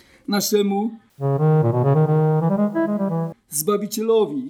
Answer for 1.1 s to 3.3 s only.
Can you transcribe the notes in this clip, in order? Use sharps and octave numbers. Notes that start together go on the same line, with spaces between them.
C#3
D#3
A#2
B2
C#3
D#3
D#3
E3
G3
G#3
E4
G#3
G3
E3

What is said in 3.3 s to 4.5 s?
Zbawicielowi.